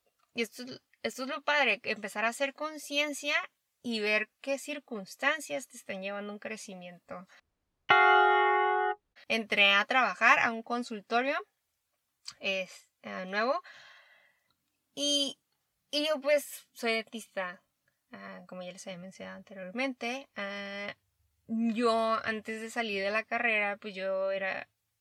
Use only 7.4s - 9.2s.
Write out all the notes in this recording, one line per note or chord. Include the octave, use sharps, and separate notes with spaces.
F#4 G#4 F5